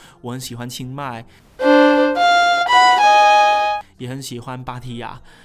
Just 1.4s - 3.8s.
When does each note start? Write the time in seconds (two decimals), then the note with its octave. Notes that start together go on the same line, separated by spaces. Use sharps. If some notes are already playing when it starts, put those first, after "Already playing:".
1.62 D4 C5
2.17 F5
2.69 F#5 B5
3.01 D#5 G#5